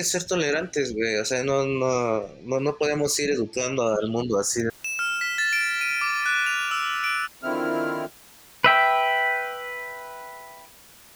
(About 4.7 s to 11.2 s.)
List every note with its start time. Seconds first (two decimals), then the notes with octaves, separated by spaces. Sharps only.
4.84 E7
4.99 F6
5.21 B6
5.38 A6
5.53 D7
5.81 D#7
6.01 D6
6.26 F#6
6.46 F7
6.71 E6
7.04 D7
7.43 D3 D#3 F3 C4 E4 F6
8.64 B4 E5 G5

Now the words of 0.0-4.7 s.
ser tolerantes, güey. O sea, no, no, no, no podemos ir educando al mundo así de